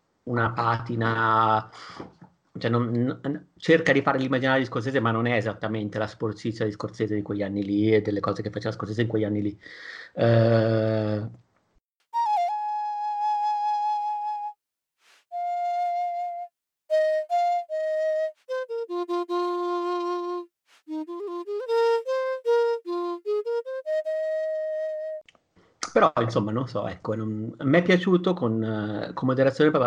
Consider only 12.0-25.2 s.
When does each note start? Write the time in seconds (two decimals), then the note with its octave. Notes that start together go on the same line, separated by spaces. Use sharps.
12.14 A#5
12.26 G#5
12.37 F5
12.49 G#5
15.32 F5
16.90 D#5
17.30 F5
17.70 D#5
18.49 C5
18.69 A#4
18.89 F4
19.08 F4
19.29 F4
20.88 D#4
21.07 F4
21.20 G#4
21.28 F4
21.46 G#4
21.60 C5
21.67 A#4
22.06 C5
22.46 A#4
22.86 F4
23.26 G#4
23.45 A#4
23.66 C5
23.86 D#5
24.05 D#5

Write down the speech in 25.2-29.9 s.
però insomma non so, ecco, non, me è piaciuto con, uh, con moderazione,